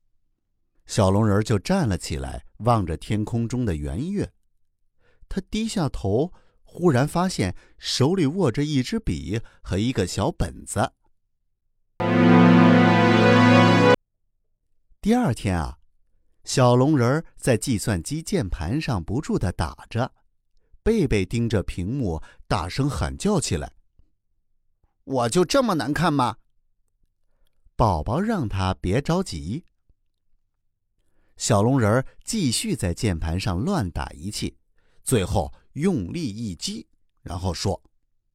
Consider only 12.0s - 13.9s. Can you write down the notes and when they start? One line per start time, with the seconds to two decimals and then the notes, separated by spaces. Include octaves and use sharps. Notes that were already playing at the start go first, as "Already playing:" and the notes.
Already playing: A2 F3 B3
12.67 B4
13.12 C#5
13.57 C#3 G#3 C#4 B4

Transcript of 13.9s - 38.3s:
第二天啊，小龙人在计算机键盘上不住的打着，贝贝盯着屏幕，大声喊叫起来：“我就这么难看吗？”宝宝让他别着急。小龙人继续在键盘上乱打一气，最后用力一击，然后说